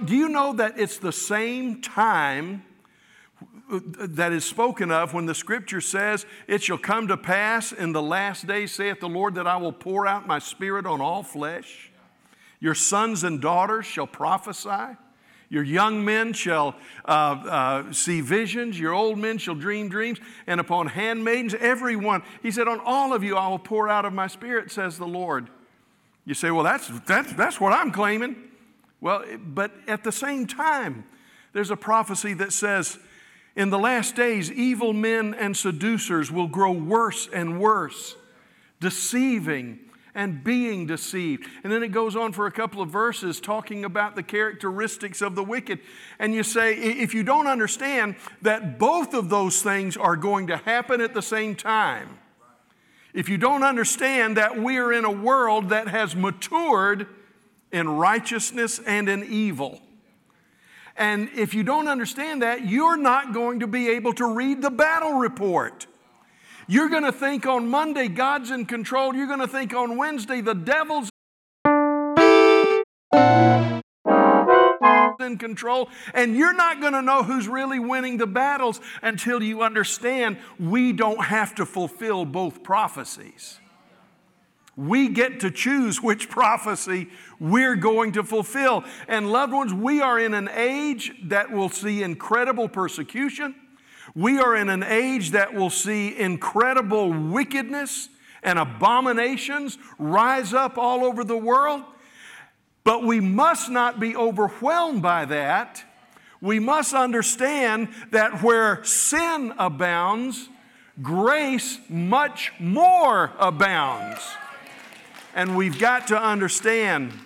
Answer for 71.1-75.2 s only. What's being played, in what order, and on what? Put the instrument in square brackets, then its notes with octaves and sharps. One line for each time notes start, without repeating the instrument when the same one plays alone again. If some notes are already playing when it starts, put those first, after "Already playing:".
[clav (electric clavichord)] D4
[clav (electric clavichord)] E4 [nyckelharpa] G4 A4
[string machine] A#2 E4 [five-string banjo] C4 D4 [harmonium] F#5
[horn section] G3 G#3 A#3 C4 C#4 D#4
F4 F#4 B4 C5 E5 F#5
A3 B3 G#5 C6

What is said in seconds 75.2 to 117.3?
in control. And you're not going to know who's really winning the battles until you understand we don't have to fulfill both prophecies. We get to choose which prophecy we're going to fulfill. And loved ones, we are in an age that will see incredible persecution. We are in an age that will see incredible wickedness and abominations rise up all over the world. But we must not be overwhelmed by that. We must understand that where sin abounds, grace much more abounds. And we've got to understand,